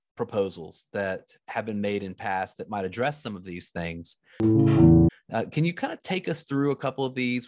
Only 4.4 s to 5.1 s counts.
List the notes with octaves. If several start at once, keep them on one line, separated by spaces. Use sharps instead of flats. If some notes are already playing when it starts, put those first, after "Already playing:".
Already playing: A2
C#3
E2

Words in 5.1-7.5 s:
Uh, can you kind of take us through a couple of these?